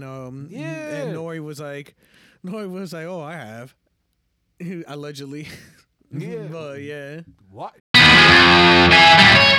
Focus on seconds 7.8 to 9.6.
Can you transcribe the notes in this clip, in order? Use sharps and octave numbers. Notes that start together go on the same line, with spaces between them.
D#2 B3
F3 G#3
F2
E5 G#5
A#2 G3
C#5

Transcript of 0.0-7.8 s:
um, Yeah. and Nori was like, Nori was like, oh, I have, allegedly. Yeah. but yeah, what?